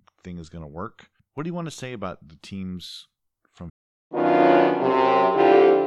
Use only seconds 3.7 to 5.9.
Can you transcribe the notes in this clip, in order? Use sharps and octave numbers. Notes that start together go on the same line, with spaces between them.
F#2 D#3 B3 C#4 D4 F4
F#2 C3
F2 D3 C4 E4 F4 G4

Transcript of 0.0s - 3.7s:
thing is going to work. What do you want to say about the teams from